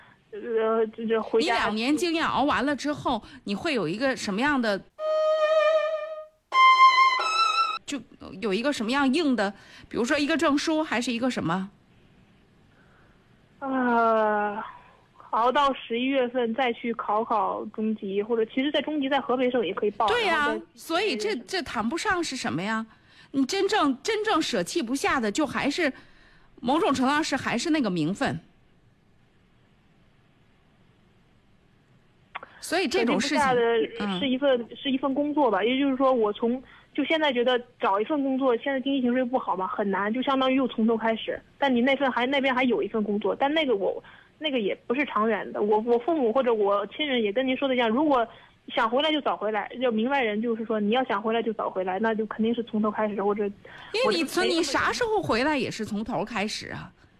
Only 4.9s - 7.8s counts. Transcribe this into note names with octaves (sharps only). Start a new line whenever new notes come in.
D#5
C6
E6